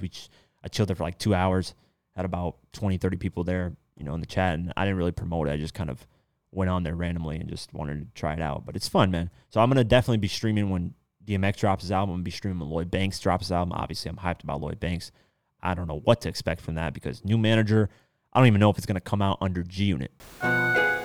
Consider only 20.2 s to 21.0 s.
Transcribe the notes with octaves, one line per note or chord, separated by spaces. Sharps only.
B2 F3 B3 F#5
G#4 B4 F5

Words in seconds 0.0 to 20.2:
We I chilled there for like two hours, had about 20, 30 people there, you know, in the chat. And I didn't really promote it. I just kind of went on there randomly and just wanted to try it out. But it's fun, man. So I'm going to definitely be streaming when DMX drops his album. I'm be streaming when Lloyd Banks drops his album. Obviously, I'm hyped about Lloyd Banks. I don't know what to expect from that because new manager, I don't even know if it's going to come out under G Unit.